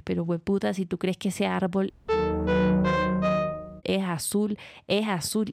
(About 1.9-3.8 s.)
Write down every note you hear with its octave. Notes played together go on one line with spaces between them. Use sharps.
D#2 D#3 F#3 A4
B4
C5
D#5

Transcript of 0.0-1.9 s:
pero puta, si tú crees que ese árbol